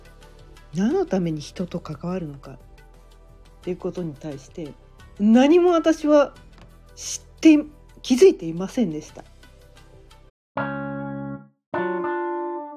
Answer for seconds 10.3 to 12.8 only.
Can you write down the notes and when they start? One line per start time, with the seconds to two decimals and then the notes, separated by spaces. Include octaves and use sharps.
10.57 C#2 C#4
11.74 F#3 D4 F4
12.04 D4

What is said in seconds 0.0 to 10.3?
何のために人と関わるのかっていうことに対して何も私は知って気づいていませんでした。